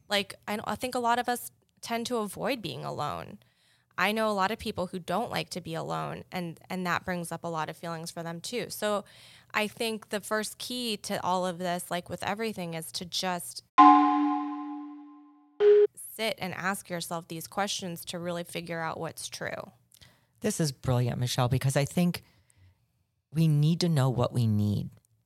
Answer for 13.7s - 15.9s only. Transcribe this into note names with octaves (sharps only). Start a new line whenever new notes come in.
D4 F#5 G#5 C6
G#4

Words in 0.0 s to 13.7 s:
Like, I, think a lot of us tend to avoid being alone. I know a lot of people who don't like to be alone, and, and that brings up a lot of feelings for them, too. So I think the first key to all of this, like with everything, is to just